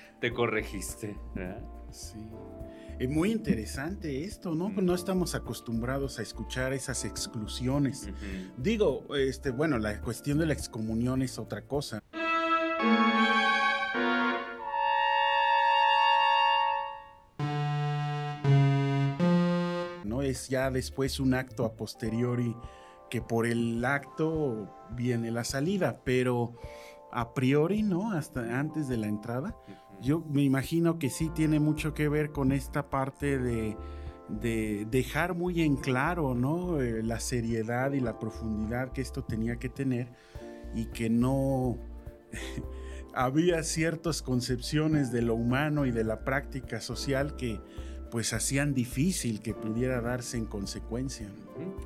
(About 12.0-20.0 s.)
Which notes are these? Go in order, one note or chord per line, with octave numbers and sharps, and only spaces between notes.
E4 E5
A3 A#3 C#5 G#5 C#6
G5
B3 F4 A#4 C#5
C#5 A5 A#5
D3
C#3
F3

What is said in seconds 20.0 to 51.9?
¿no? Es ya después un acto a posteriori que por el acto viene la salida, pero a priori, ¿no? Hasta antes de la entrada. Yo me imagino que sí tiene mucho que ver con esta parte de, de dejar muy en claro, ¿no? Eh, la seriedad y la profundidad que esto tenía que tener y que no había ciertas concepciones de lo humano y de la práctica social que pues hacían difícil que pudiera darse en consecuencia.